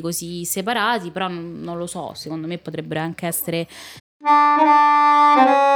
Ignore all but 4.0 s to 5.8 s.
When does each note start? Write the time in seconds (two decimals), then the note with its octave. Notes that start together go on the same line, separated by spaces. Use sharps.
4.23 D4
4.57 D#4
4.64 D4
5.36 C4
5.46 C#4